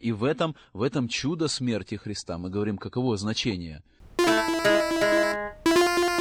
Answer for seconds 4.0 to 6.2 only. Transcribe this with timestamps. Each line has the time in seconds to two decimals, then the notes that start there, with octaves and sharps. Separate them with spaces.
4.19 F4
4.27 A3 E4
4.65 G#3
5.01 G#3
5.66 E4
5.76 F4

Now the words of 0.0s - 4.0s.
И в этом, в этом чудо смерти Христа мы говорим, каково значение.